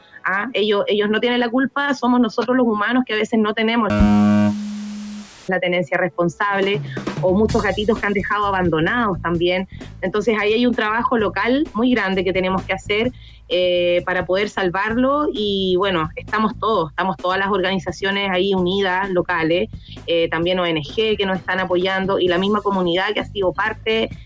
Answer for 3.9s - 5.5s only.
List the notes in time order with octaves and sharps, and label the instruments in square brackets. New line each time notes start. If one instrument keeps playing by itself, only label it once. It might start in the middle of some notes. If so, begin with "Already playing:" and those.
Already playing: [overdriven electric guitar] G#2
[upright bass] G#3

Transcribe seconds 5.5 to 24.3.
la tenencia responsable o muchos gatitos que han dejado abandonados también. Entonces ahí hay un trabajo local muy grande que tenemos que hacer eh, para poder salvarlo y bueno, estamos todos, estamos todas las organizaciones ahí unidas, locales, eh, también ONG que nos están apoyando y la misma comunidad que ha sido parte